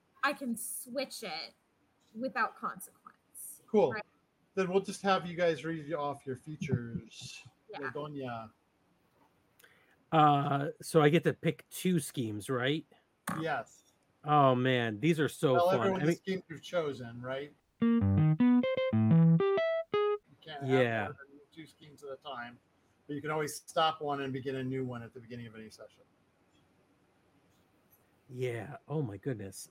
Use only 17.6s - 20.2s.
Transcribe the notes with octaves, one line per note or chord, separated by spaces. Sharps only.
A#3
G2
D#3
B3
C5
C5
A2
E3
G4
E5
G#4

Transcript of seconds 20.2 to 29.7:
You can't have Yeah. two schemes at a time. But you can always stop one and begin a new one at the beginning of any session. yeah. Oh my goodness.